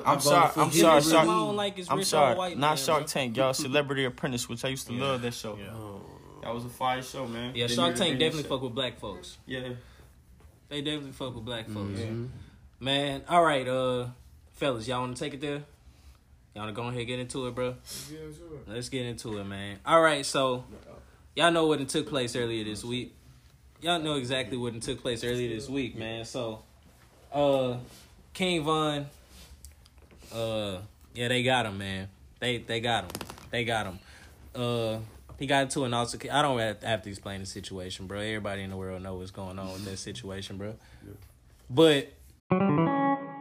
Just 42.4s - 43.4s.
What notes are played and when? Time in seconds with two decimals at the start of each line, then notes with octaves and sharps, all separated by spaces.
42.52 F#3
42.60 G3
42.69 D3
42.78 E3
42.87 C#4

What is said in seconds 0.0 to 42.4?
Look, I I'm sorry. I'm him. sorry. He Shark. I don't like his I'm rich sorry. white Not man, Shark bro. Tank, y'all. Celebrity Apprentice, which I used to love that show. That was a fire show, man. Yeah, They Shark Tank definitely this fuck with black folks. Yeah. They definitely fuck with black folks. Mm-hmm. Man, all right, uh, fellas, y'all want to take it there? Y'all want to go ahead and get into it, bro? Let's get into it, man. All right, so y'all know what it took place earlier this week. Y'all know exactly what it took place earlier this week, man. So, uh, King Von, uh, yeah, they got him, man. They they got him. They got him. Uh, he got into an altercation. I don't have have to explain the situation, bro. Everybody in the world know what's going on with that situation, bro. But